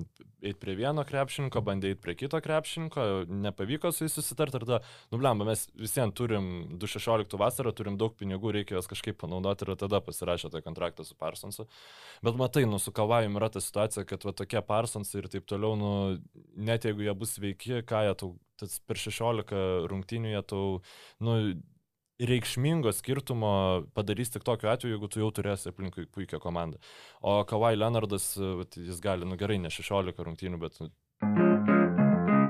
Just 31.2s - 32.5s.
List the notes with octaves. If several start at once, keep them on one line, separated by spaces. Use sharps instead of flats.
G#2
F3 G#3 C#4
G#2
F3 G#3 C#4
F2
C#3 G#3
F2
C#3 G#3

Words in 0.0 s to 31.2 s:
eiti prie vieno krepšininko, bandė eiti prie kito krepšininko, nepavyko su jais susitarti ir tada, nublemba, mes visiems turim 2016 vasarą, turim daug pinigų, reikia juos kažkaip panaudoti ir tada pasirašė tą kontraktą su Parsonsu. Bet matai, nu, su Kavajum yra ta situacija, kad va tokie Parsonsai ir taip toliau, nu, net jeigu jie bus sveiki, ką jie tau, tas per 16 rungtynių jie tau, nu, reikšmingo skirtumo padarys tik tokiu atveju, jeigu tu jau turėsi aplinkui puikią komandą. O Kawhi Leonardas, jis gali, nu gerai, ne 16 rungtynių, bet nu,